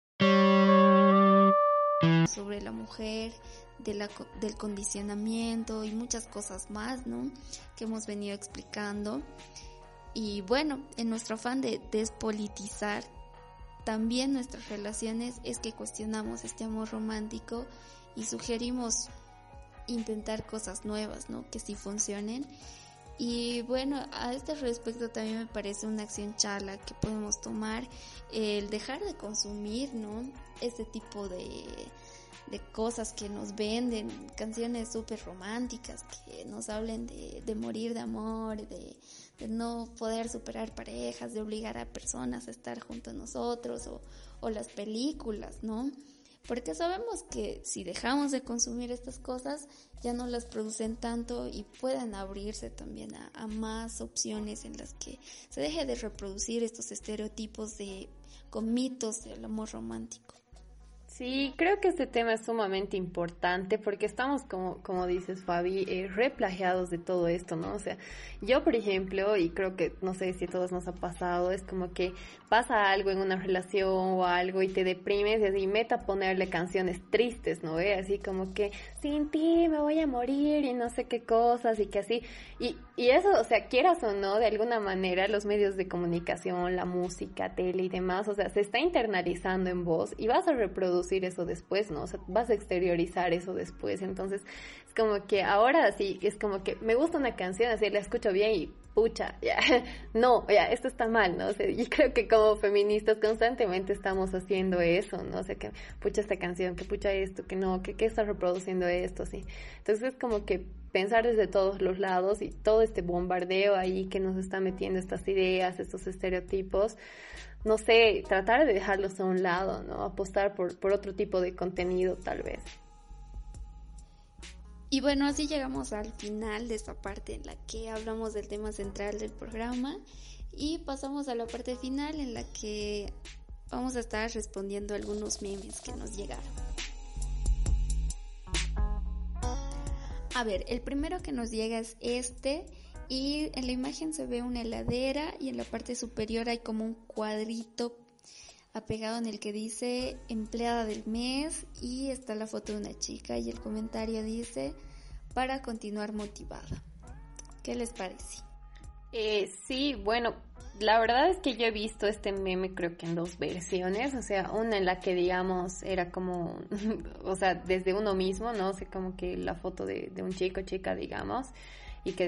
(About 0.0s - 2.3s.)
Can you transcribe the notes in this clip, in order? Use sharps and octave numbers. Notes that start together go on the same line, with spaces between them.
G3 C#5
C#5
D5
E3